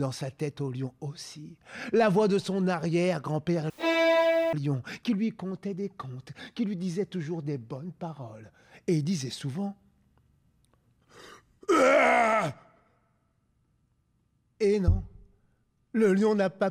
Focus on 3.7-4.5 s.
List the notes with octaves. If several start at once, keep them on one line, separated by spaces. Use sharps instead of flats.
E4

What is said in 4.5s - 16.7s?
lion, qui lui contait des contes, qui lui disait toujours des bonnes paroles. Et il disait souvent Ah Et non, le lion n'a pas